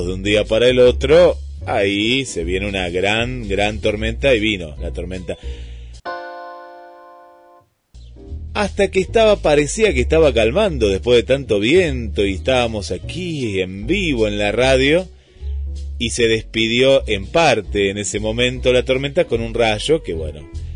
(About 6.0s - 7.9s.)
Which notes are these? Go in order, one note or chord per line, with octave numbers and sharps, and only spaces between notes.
D4 F4 C5 F#5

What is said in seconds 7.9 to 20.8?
hasta que estaba, parecía que estaba calmando después de tanto viento y estábamos aquí en vivo en la radio y se despidió en parte en ese momento la tormenta con un rayo que bueno,